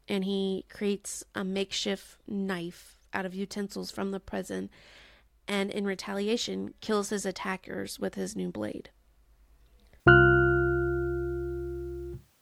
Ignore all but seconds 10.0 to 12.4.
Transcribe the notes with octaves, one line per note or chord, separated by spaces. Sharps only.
C2 F4 F6 F#6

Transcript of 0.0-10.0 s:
And he creates a makeshift knife out of utensils from the prison and in retaliation kills his attackers with his new blade.